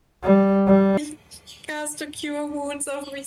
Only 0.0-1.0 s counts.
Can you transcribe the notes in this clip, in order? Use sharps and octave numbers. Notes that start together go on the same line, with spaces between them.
G3
G3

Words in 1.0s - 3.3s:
ich caste Cure Wounds auf mich